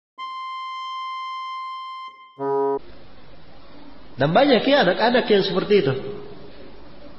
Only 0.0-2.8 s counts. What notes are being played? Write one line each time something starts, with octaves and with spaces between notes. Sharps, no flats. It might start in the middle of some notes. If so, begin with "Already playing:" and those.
C6
C#3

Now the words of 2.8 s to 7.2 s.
Dan banyak ya anak-anak yang seperti itu.